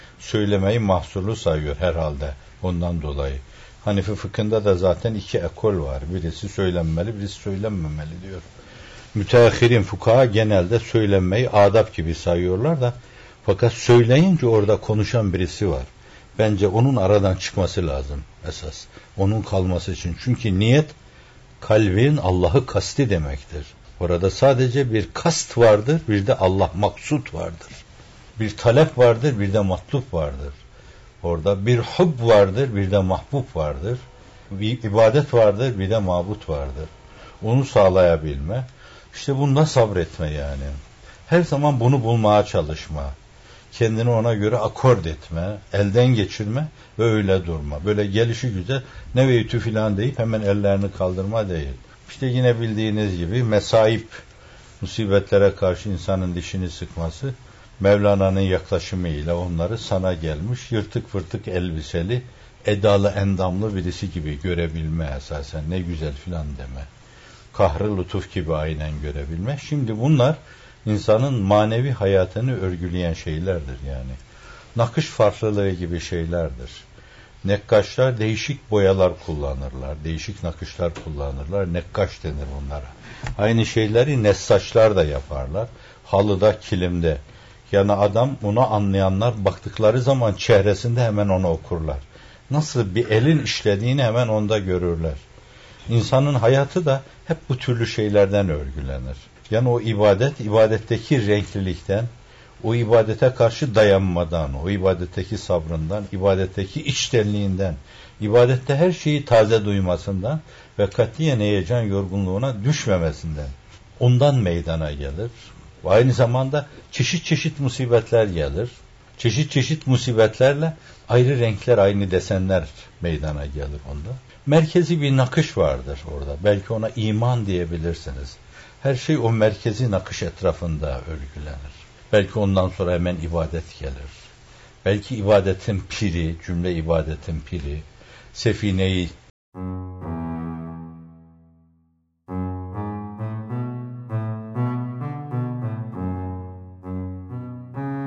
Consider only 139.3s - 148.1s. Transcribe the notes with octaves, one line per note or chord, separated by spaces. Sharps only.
F#2
E2
F#2
G#2
A2
B2
A2
B2
D3
B2
A2
F#2
F#2
B2
C#3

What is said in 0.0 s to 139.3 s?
söylemeyi mahsurlu sayıyor herhalde ondan dolayı. Hanifi fıkhında da zaten iki ekol var. Birisi söylenmeli, birisi söylenmemeli diyor. Müteahhirin fukaha genelde söylenmeyi adap gibi sayıyorlar da fakat söyleyince orada konuşan birisi var. Bence onun aradan çıkması lazım esas. Onun kalması için. Çünkü niyet kalbin Allah'ı kasti demektir. Orada sadece bir kast vardır, bir de Allah maksut vardır. Bir talep vardır, bir de matlup vardır. Orada bir hub vardır, bir de mahbub vardır. Bir ibadet vardır, bir de mabut vardır. Onu sağlayabilme. İşte bunda sabretme yani. Her zaman bunu bulmaya çalışma. Kendini ona göre akord etme, elden geçirme ve öyle durma. Böyle gelişi güzel ne veytü filan deyip hemen ellerini kaldırma değil. İşte yine bildiğiniz gibi mesaip musibetlere karşı insanın dişini sıkması Mevlana'nın yaklaşımıyla onları sana gelmiş yırtık fırtık elbiseli, edalı endamlı birisi gibi görebilme esasen ne güzel filan deme. Kahrı lütuf gibi aynen görebilme. Şimdi bunlar insanın manevi hayatını örgüleyen şeylerdir yani. Nakış farklılığı gibi şeylerdir. Nekkaşlar değişik boyalar kullanırlar, değişik nakışlar kullanırlar. Nekkaş denir bunlara. Aynı şeyleri nessaçlar da yaparlar. Halıda, kilimde, yani adam onu anlayanlar baktıkları zaman çehresinde hemen onu okurlar. Nasıl bir elin işlediğini hemen onda görürler. İnsanın hayatı da hep bu türlü şeylerden örgülenir. Yani o ibadet, ibadetteki renklilikten, o ibadete karşı dayanmadan, o ibadetteki sabrından, ibadetteki içtenliğinden, ibadette her şeyi taze duymasından ve katiyen heyecan yorgunluğuna düşmemesinden ondan meydana gelir. Aynı zamanda çeşit çeşit musibetler gelir. Çeşit çeşit musibetlerle ayrı renkler, aynı desenler meydana gelir onda. Merkezi bir nakış vardır orada. Belki ona iman diyebilirsiniz. Her şey o merkezi nakış etrafında örgülenir. Belki ondan sonra hemen ibadet gelir. Belki ibadetin piri, cümle ibadetin piri, sefine